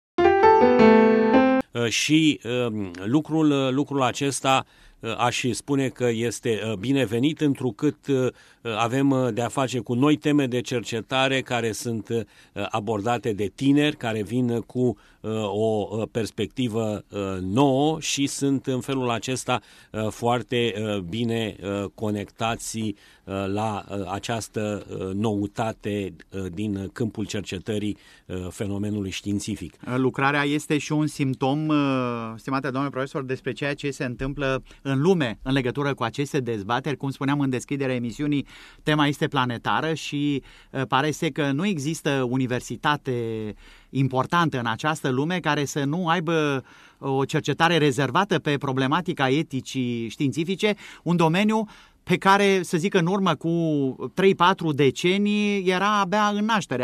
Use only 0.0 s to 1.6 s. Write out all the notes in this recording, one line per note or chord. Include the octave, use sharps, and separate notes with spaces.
F4
G4
A4
B3
A3
C4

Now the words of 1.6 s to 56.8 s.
și lucrul, lucrul acesta aș spune că este binevenit întrucât avem de a face cu noi teme de cercetare care sunt abordate de tineri, care vin cu o perspectivă nouă și sunt în felul acesta foarte bine conectați la această noutate din câmpul cercetării fenomenului științific. Lucrarea este și un simptom, stimate doamne profesor, despre ceea ce se întâmplă în lume în legătură cu aceste dezbateri. Cum spuneam în deschiderea emisiunii, tema este planetară și pare să că nu există universitate importantă în această lume care să nu aibă o cercetare rezervată pe problematica eticii științifice, un domeniu pe care, să zic, în urmă cu 3-4 decenii era abia în naștere.